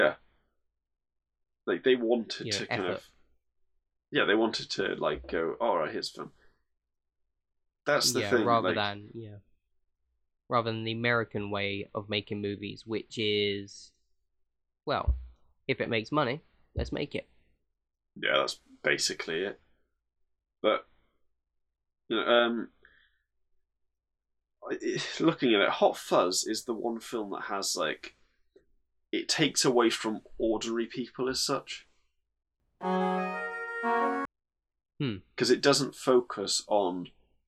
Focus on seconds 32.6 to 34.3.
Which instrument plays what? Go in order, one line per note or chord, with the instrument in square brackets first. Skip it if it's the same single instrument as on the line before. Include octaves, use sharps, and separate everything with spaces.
[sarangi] F#3 [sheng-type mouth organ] G#4
[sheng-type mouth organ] G#4
D#5
A#4
A#4
A#4
[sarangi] A#3 [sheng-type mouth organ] F#4
[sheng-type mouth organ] C#4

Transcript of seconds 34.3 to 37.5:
Hmm. Because it doesn't focus on